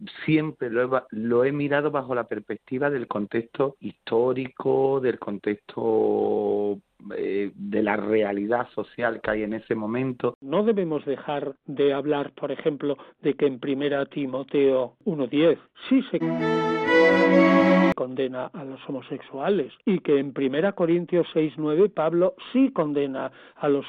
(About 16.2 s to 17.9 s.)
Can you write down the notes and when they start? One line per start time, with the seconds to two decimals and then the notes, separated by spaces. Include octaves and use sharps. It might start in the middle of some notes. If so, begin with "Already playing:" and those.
Already playing: E3 B3 E4
16.41 A4
16.87 F#3 C#4 E4 B4
17.32 C#5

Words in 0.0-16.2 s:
Siempre lo he, lo he mirado bajo la perspectiva del contexto histórico, del contexto eh, de la realidad social que hay en ese momento. No debemos dejar de hablar, por ejemplo, de que en primera Timoteo 1.10 sí se